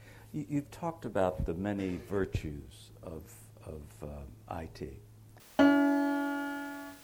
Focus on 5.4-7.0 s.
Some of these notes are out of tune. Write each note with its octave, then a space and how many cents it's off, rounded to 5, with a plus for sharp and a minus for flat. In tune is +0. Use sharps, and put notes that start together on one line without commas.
C#4 +40 E4 +0